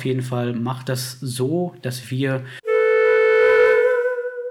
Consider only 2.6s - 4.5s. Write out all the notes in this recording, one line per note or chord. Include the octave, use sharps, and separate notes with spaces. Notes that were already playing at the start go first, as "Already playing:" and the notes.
A4 B4